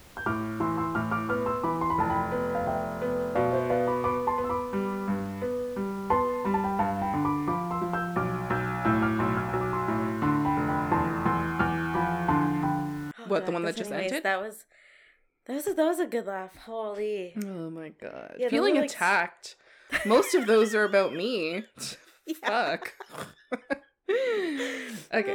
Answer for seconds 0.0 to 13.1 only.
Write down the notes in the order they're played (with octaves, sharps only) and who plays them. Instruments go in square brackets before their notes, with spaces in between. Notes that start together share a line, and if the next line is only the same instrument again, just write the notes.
[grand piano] G6
[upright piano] A2 [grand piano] D6 F6
[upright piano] E3 [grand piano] C6 E6
[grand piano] C6 E6
[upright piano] A2 [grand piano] D6 F6
[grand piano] D6 F6
[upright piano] B3 [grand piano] D6 F6
[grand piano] C6 E6
[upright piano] E3 [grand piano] B5 D6
[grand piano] C6
B5
[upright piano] F1 [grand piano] A5
[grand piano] G5 B5
[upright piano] B3
[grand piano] F5
[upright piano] F1 [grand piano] E5 G5
[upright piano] B3
[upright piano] B2 [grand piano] D5 F5
[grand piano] C5 E5
[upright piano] B3 [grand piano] D5 F5
[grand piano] B5 D6
[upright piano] B3 [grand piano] B5 D6
[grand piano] A5 C6
[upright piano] B3
[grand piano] E6
B5 D6
[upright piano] G3
G2
B3
G3
[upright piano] B3 [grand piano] A5 C6
[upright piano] G3 [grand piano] B5
[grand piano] A5
G5 B5
[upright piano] G2 [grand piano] F5 A5
[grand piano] G5 B5
[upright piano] D3
[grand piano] B5 D6
[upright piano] F3 [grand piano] B5 D6
[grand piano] C6 E6
[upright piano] F3
[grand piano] E6 G6
[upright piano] B1 [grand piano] D6 F6
[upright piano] B1 [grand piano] E6 G6
[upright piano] A2 [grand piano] E6 G6
[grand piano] D6 F6
[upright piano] B1 [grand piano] C6 E6
[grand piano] F6
[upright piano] B1 [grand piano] E6
[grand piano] D6
C6 E6
[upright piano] A2
[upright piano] D3 [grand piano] C6 E6
[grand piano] G5 B5
[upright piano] F1
[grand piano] G5 B5
[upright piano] E2 [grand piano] A5 C6
[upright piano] E2 [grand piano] C6 E6
[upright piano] E2 [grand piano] D6 F6
[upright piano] F3 [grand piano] B5 D6
[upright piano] D3 [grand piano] A5 C6
[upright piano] D3 [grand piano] G5 B5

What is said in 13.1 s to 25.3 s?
Oh, what the one that just anyways, ended? That was that was a, that was a good laugh. Holy. Oh my god. Yeah, Feeling like, attacked. Most of those are about me. Yeah. Fuck. okay.